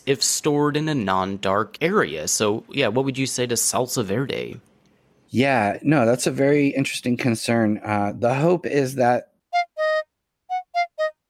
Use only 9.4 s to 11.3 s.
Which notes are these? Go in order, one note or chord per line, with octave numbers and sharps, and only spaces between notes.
F5
D#5
F#5
F5
D#5